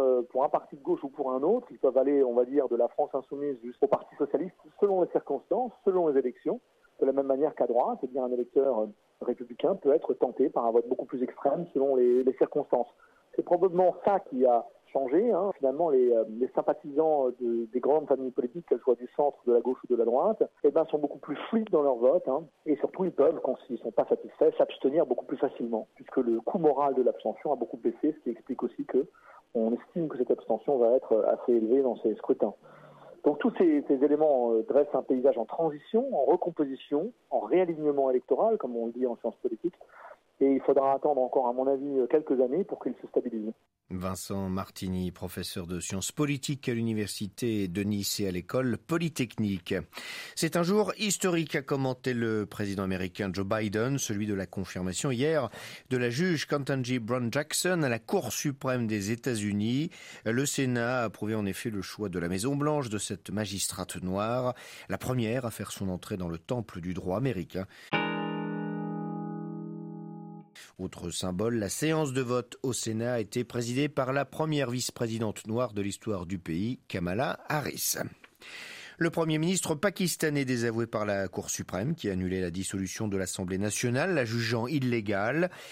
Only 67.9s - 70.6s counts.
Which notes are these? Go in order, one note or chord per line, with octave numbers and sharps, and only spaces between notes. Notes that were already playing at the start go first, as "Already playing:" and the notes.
E3 G#3 D4 A#4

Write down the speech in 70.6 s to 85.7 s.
Autre symbole, la séance de vote au Sénat a été présidée par la première vice-présidente noire de l'histoire du pays, Kamala Harris. Le Premier ministre pakistanais désavoué par la Cour suprême qui a annulé la dissolution de l'Assemblée nationale, la jugeant illégale.